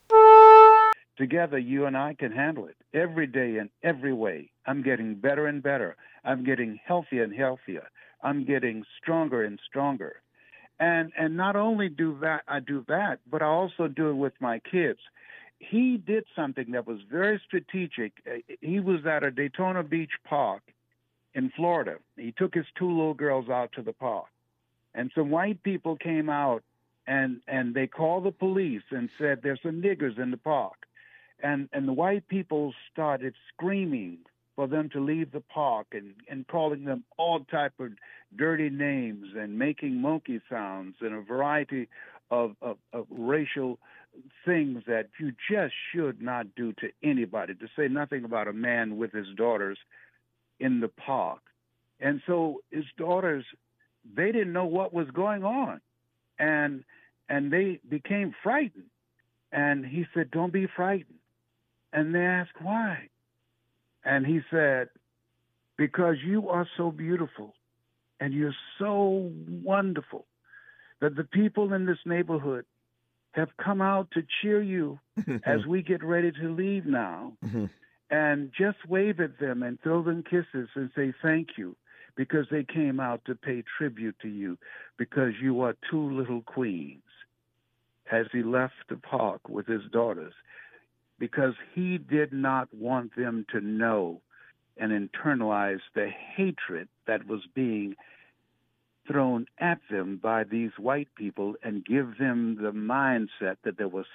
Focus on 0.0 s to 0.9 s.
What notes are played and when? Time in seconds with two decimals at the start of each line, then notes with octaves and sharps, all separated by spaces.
0.13 A4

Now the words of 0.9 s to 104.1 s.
together you and I can handle it every day in every way. I'm getting better and better. I'm getting healthier and healthier. I'm getting stronger and stronger. And and not only do that I do that, but I also do it with my kids he did something that was very strategic. Uh, he was at a Daytona Beach park in Florida. He took his two little girls out to the park. And some white people came out and and they called the police and said there's some niggers in the park. And and the white people started screaming for them to leave the park and, and calling them all type of dirty names and making monkey sounds and a variety of, of, of racial things that you just should not do to anybody, to say nothing about a man with his daughters in the park. And so his daughters, they didn't know what was going on. And and they became frightened. And he said, Don't be frightened. And they asked why. And he said, Because you are so beautiful and you're so wonderful that the people in this neighborhood have come out to cheer you as we get ready to leave now. Mm-hmm. And just wave at them and throw them kisses and say thank you because they came out to pay tribute to you because you are two little queens. As he left the park with his daughters, because he did not want them to know and internalize the hatred that was being thrown at them by these white people and give them the mindset that there was